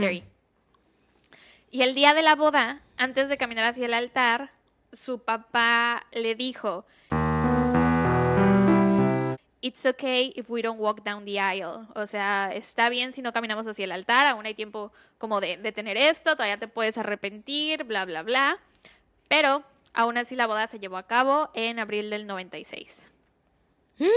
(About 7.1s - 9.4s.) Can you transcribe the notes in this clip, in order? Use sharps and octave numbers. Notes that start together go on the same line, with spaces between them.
D#2
B3
E2
B2
G3
E4
C3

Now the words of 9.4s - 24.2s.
It's okay if we don't walk down the aisle. O sea, está bien si no caminamos hacia el altar, aún hay tiempo como de, de tener esto, todavía te puedes arrepentir, bla, bla, bla. Pero aún así la boda se llevó a cabo en abril del 96.